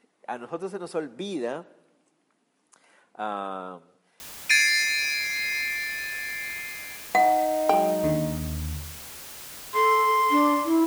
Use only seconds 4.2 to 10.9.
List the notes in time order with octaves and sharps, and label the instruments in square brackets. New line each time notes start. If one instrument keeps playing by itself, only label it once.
[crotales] G#6 A6 C7 D7 D#7
[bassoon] D#4 [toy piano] F#5
[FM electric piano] F#3 G#3 [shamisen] G5
[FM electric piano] D#2 D3
[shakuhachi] A4 [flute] C6
[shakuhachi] D4
E4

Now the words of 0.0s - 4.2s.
a nosotros se nos olvida uh,